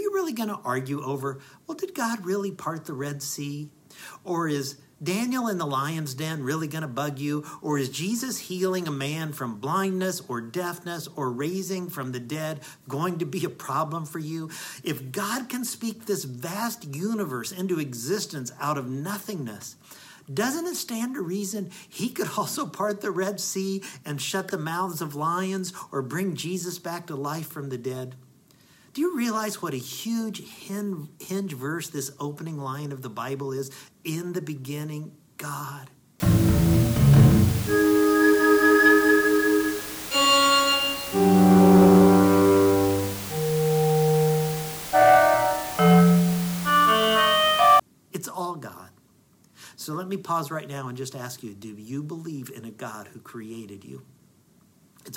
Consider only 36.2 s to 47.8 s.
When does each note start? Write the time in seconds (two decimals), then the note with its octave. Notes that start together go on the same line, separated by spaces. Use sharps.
36.22 A1 F2
36.49 E2
36.74 A#2
36.96 C#2
37.13 A#1 A2
37.28 F#2
37.66 D#4 G#4 G#6
40.11 C#4 F6
41.14 G2 F#3 G4
43.29 D#3
44.93 A#2 D#4 D5 E5 F#5
45.79 F3 A4 F#5
46.65 D4
46.87 A3
47.16 D#5
47.59 D5 F5 F#5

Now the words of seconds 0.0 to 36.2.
you really going to argue over, well, did God really part the Red Sea? Or is Daniel in the lion's den really going to bug you? Or is Jesus healing a man from blindness or deafness or raising from the dead going to be a problem for you? If God can speak this vast universe into existence out of nothingness, doesn't it stand to reason he could also part the Red Sea and shut the mouths of lions or bring Jesus back to life from the dead? Do you realize what a huge hinge verse this opening line of the Bible is? In the beginning, God.